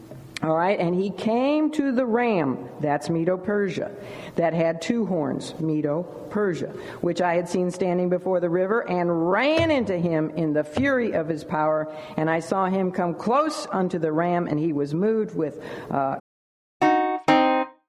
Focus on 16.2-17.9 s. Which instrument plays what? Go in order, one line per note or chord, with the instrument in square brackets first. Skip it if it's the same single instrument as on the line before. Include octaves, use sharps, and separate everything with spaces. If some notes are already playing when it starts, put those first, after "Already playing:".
[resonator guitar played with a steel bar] D#4 F#4
C4 D#4